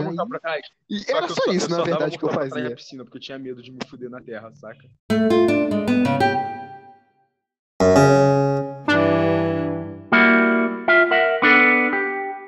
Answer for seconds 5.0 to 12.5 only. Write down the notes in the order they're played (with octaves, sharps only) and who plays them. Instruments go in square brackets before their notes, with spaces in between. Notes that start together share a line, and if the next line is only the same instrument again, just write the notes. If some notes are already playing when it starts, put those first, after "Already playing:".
[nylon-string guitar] A3
F4
D4
G#3
B3
C#3
G4
[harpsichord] F#2
C#3
[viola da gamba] G2 E3 [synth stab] D4
[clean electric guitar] G3 A#3 E4 F#4
F4 E5
A#4 E5 F#5
B3 D4 A4
G4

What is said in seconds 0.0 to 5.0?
mortal pra trás. E Só era eu só só, isso, eu na só dava verdade, que eu fazia. na piscina, porque eu tinha medo de me fuder na terra, saca?